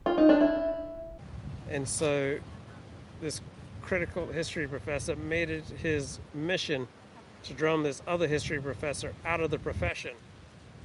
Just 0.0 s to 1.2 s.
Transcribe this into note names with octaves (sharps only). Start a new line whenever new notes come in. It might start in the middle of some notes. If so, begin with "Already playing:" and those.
F4
D#4
D4
E4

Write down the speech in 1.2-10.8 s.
And so this critical history professor made it his mission to drum this other history professor out of the profession.